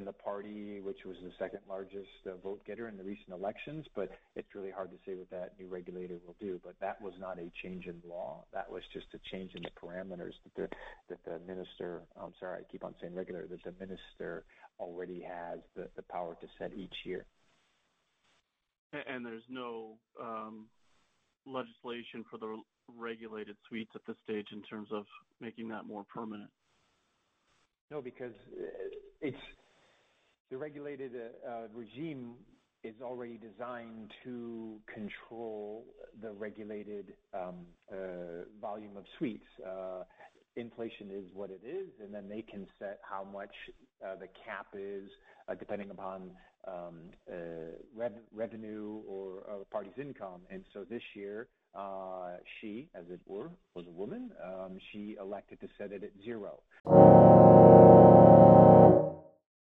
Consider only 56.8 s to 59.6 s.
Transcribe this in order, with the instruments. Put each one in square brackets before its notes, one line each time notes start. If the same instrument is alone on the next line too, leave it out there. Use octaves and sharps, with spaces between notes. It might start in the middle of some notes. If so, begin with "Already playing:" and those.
[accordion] F2 A#2 D#3 F#3